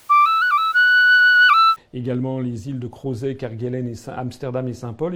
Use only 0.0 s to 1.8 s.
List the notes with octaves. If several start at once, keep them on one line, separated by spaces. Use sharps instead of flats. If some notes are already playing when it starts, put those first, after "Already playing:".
D6
E6
F#6
D6
E6
F#6
D6
E6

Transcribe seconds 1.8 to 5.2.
également les îles de Crozet, Kerguelen, et Amsterdam et Saint-Paul.